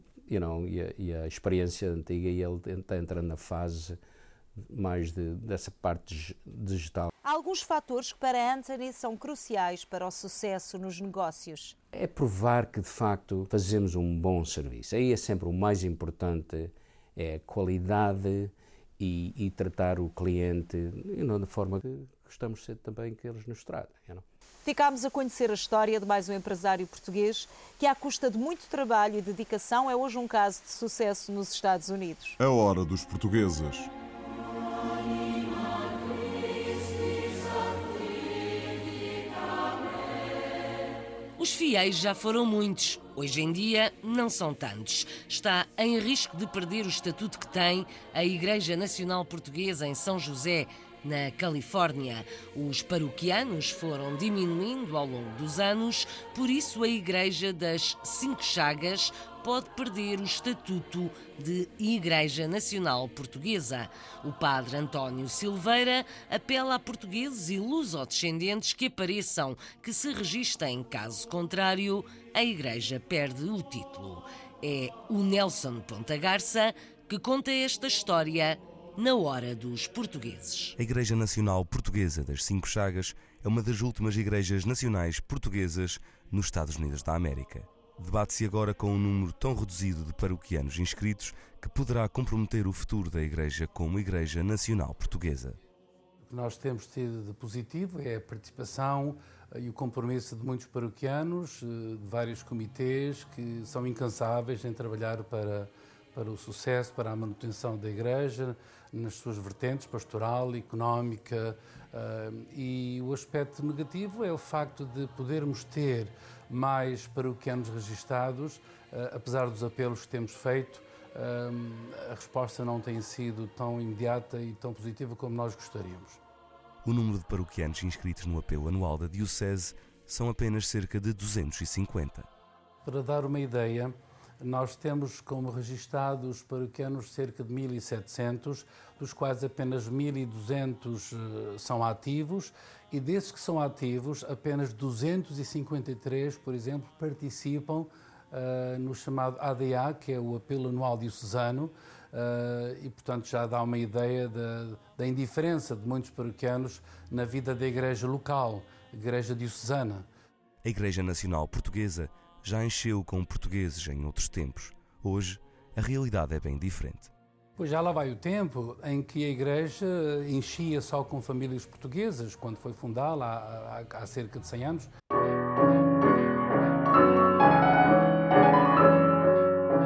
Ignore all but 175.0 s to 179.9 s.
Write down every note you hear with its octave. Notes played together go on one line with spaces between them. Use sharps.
E2 B2 B3 C#6
F#2 C#3 E3 C#4 C#6
E2 B2 G#3 B3 C#6
C#2 C#3 E3 B3
C#6
F#2 F#3 B3 E6
C#6
C#2 C#3 E3 G#5
G#5
F#5
F#5
G#2 E3 C#4
E2 C#3 E3 G#3 F#5
G#5
B5
C#6
F#2 E3 G#3 C#4 E6
F#2 F#3 C#4
C#3 E3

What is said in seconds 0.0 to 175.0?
you know, e, a, e a experiência antiga e ele está entrando na fase mais de, dessa parte digital. Há alguns fatores que para Anthony são cruciais para o sucesso nos negócios. É provar que de facto fazemos um bom serviço. Aí é sempre o mais importante, é a qualidade e, e tratar o cliente you know, da forma que gostamos de ser também que eles nos tratem. You know. Ficámos a conhecer a história de mais um empresário português que, à custa de muito trabalho e dedicação, é hoje um caso de sucesso nos Estados Unidos. A hora dos portugueses. Os fiéis já foram muitos, hoje em dia não são tantos. Está em risco de perder o estatuto que tem a Igreja Nacional Portuguesa em São José, na Califórnia. Os paroquianos foram diminuindo ao longo dos anos, por isso a Igreja das Cinco Chagas pode perder o estatuto de Igreja Nacional Portuguesa. O padre António Silveira apela a portugueses e lusodescendentes que apareçam, que se registrem. Caso contrário, a Igreja perde o título. É o Nelson Ponta Garça que conta esta história na hora dos portugueses. A Igreja Nacional Portuguesa das Cinco Chagas é uma das últimas igrejas nacionais portuguesas nos Estados Unidos da América. Debate-se agora com um número tão reduzido de paroquianos inscritos que poderá comprometer o futuro da Igreja como Igreja Nacional Portuguesa. O que nós temos tido de positivo é a participação e o compromisso de muitos paroquianos, de vários comitês que são incansáveis em trabalhar para para o sucesso, para a manutenção da Igreja, nas suas vertentes pastoral, económica. Uh, e o aspecto negativo é o facto de podermos ter mais paroquianos registados, uh, apesar dos apelos que temos feito, uh, a resposta não tem sido tão imediata e tão positiva como nós gostaríamos. O número de paroquianos inscritos no apelo anual da Diocese são apenas cerca de 250. Para dar uma ideia, nós temos como registados paroquianos cerca de 1.700, dos quais apenas 1.200 eh, são ativos, e desses que são ativos, apenas 253, por exemplo, participam uh, no chamado ADA, que é o Apelo Anual Diocesano, uh, e, portanto, já dá uma ideia da, da indiferença de muitos paroquianos na vida da igreja local, igreja diocesana. A Igreja Nacional Portuguesa já encheu com portugueses em outros tempos. Hoje, a realidade é bem diferente. Pois já lá vai o tempo em que a igreja enchia só com famílias portuguesas, quando foi fundada há, há, há, cerca de 100 anos.